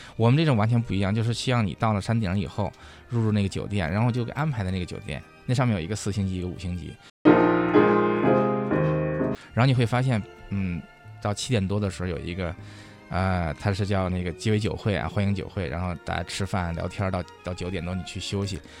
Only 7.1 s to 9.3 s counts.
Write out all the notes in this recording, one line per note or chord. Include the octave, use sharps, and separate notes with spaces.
A#1 A#2 F3 A#3 D#4
A#2 F3 G#3 D#4 G#4
C3 G#3 F4 G#4 C5
D#2 D#3 C4
C3 G#3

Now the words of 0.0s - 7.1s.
我们这种完全不一样，就是希望你到了山顶以后入住那个酒店，然后就给安排在那个酒店，那上面有一个四星级，一个五星级，